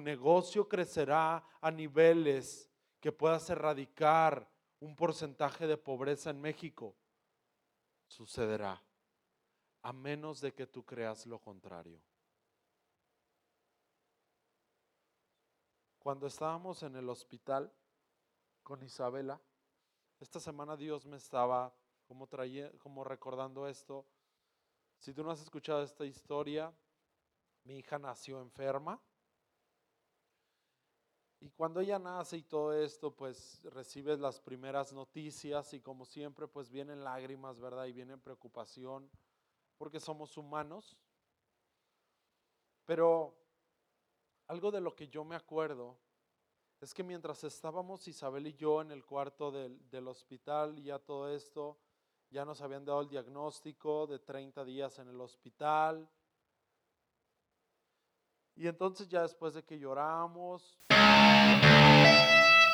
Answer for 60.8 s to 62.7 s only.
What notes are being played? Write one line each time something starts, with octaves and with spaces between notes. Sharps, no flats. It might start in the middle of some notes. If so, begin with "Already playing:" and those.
C#2
D2
E5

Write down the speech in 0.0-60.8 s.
negocio crecerá a niveles que puedas erradicar un porcentaje de pobreza en México, sucederá, a menos de que tú creas lo contrario. Cuando estábamos en el hospital con Isabela, esta semana Dios me estaba como, como recordando esto. Si tú no has escuchado esta historia, mi hija nació enferma. Y cuando ella nace y todo esto, pues recibes las primeras noticias y como siempre, pues vienen lágrimas, ¿verdad? Y vienen preocupación, porque somos humanos. Pero algo de lo que yo me acuerdo es que mientras estábamos Isabel y yo en el cuarto del, del, hospital y ya todo esto, ya nos habían dado el diagnóstico de 30 días en el hospital. Y entonces ya después de que lloramos,